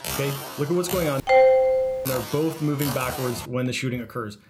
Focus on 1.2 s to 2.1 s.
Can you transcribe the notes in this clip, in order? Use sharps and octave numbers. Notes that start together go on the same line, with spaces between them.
C5 G5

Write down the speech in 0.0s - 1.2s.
Okay, look at what's going on.